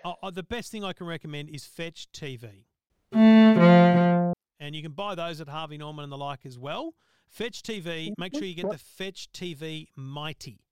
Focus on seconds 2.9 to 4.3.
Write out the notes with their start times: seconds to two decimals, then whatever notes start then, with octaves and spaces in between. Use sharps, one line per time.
3.14 A3
3.59 F3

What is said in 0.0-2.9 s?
The best thing I can recommend is Fetch TV.